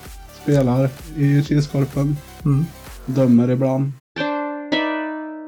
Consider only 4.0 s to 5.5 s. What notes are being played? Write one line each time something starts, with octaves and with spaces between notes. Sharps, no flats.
D4 C5 G5 A5
D#4 B4 D5 E5